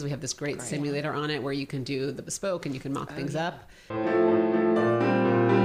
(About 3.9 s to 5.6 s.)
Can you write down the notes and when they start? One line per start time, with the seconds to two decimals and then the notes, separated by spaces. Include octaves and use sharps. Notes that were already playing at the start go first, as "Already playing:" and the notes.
Already playing: A2 C5
4.03 F3 A3
4.28 A2
4.52 F3 A3
4.76 A#2 D5
5.01 G3 C4
5.25 A#2
5.49 G3 C4